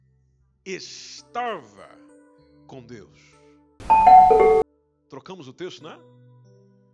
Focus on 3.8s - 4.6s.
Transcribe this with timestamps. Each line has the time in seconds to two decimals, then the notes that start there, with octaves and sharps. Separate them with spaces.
3.90 A5
4.07 F#5
4.30 A4
4.40 G4